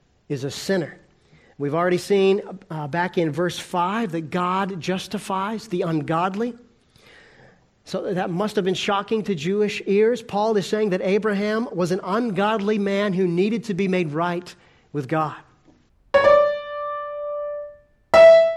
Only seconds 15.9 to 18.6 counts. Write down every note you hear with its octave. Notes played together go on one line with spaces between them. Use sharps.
C#5
D5
E5